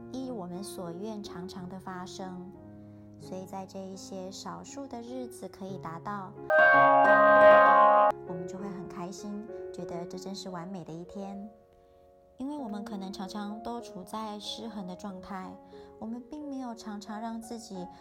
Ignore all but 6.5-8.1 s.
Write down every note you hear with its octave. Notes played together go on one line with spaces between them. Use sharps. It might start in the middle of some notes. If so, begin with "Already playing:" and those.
Already playing: D#5 G5
C#5 F5
C#3
G#3 C5 D#5
C4
D#5
C#5 F5
G#3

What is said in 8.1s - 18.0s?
我们就会很开心，觉得这真是完美的一天。因为我们可能常常都处在失衡的状态，我们并没有常常让自己